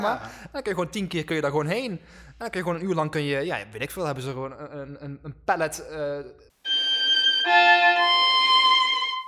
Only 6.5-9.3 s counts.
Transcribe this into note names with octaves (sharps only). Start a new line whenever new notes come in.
G6
F4 A5
C6